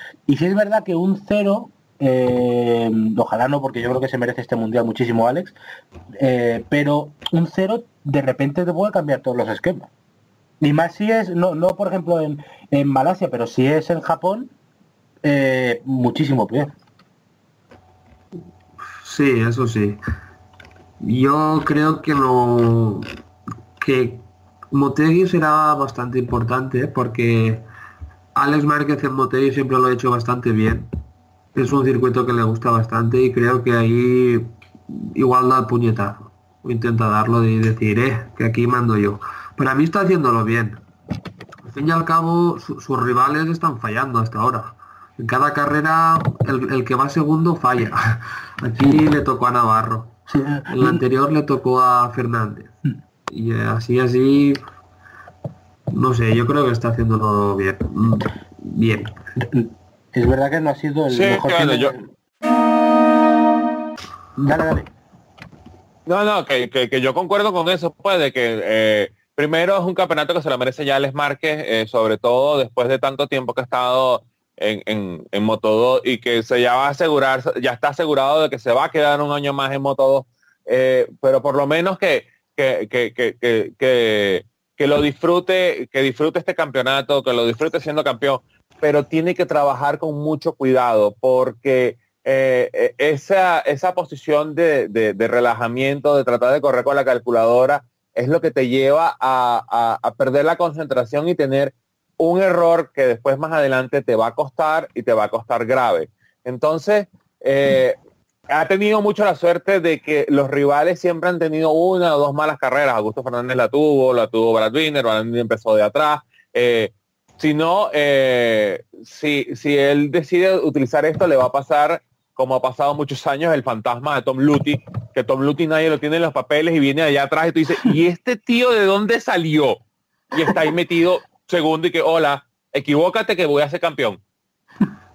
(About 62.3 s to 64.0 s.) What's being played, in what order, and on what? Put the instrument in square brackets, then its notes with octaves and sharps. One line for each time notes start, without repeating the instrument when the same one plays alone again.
[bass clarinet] A#3 [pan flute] B3 [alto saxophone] D#4 [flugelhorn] D#5